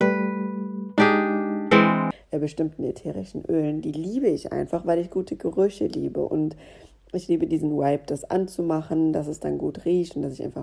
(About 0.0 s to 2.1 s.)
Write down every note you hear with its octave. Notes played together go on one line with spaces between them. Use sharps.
G3 A3 B4
G#3 D4 D#4 G4 G#4
E3 G#3 C4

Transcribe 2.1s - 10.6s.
äh, bestimmten ätherischen Ölen. Die liebe ich einfach, weil ich gute Gerüche liebe und ich liebe diesen Vibe, das anzumachen, dass es dann gut riecht und dass ich einfach